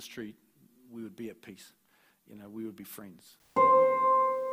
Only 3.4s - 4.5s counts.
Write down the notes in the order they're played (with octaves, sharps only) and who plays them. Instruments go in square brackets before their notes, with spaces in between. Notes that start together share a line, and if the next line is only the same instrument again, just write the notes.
[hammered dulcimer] C5